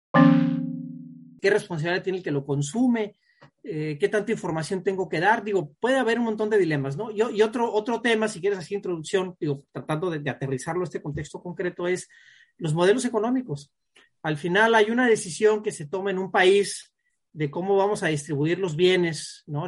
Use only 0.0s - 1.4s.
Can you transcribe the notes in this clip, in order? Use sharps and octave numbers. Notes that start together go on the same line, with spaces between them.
D#3 F3 B3 C#4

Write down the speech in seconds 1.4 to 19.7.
¿Qué responsabilidad tiene el que lo consume? Eh, qué tanta información tengo que dar. Digo, puede haber un montón de dilemas, ¿no? Y, y otro, otro tema, si quieres así introducción, digo, tratando de, aterrizarlo a este contexto concreto, es los modelos económicos. Al final hay una decisión que se toma en un país de cómo vamos a distribuir los bienes, ¿no?